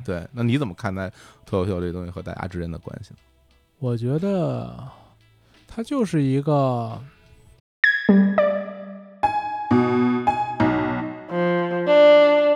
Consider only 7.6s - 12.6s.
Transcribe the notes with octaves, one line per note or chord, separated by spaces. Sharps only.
G#6
G3
D5
G#5
B2
G#5
B1
F3
D4